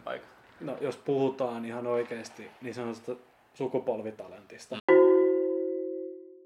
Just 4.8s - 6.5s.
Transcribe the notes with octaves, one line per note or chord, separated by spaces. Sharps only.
E4 F#4 C5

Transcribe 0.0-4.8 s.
paikan? No, jos puhutaan ihan oikeasti niin sanotusta sukupolvitalentista, Mm.